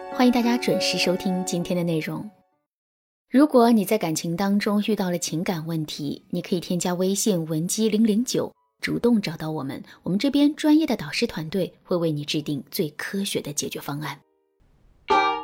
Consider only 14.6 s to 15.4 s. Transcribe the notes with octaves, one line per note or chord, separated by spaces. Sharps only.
D#4 G4 A#4 G#5 D6